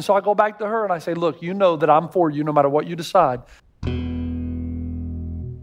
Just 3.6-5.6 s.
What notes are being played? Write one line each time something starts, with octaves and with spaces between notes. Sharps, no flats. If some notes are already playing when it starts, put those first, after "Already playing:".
E1 B2